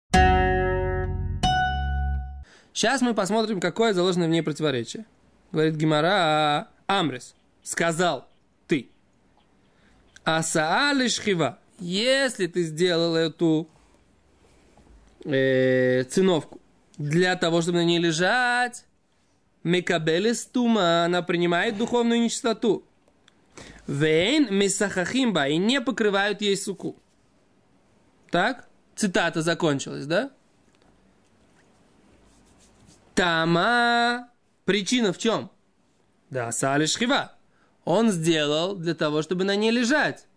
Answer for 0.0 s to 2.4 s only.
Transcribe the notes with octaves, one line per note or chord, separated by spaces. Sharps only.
F#1 D2 F#3
C#2 F#5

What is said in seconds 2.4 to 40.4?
Сейчас мы посмотрим, какое заложено в ней противоречие. Говорит Гимара, «А, Амрис, сказал ты. Асаали шхива, если ты сделал эту э, циновку для того, чтобы на ней лежать, Мекабелес тума, она принимает духовную нечистоту. Вейн мисахахимба и не покрывают ей суку. Так? Цитата закончилась, да? Тама. Причина в чем? Да, Сали Шхива. Он сделал для того, чтобы на ней лежать.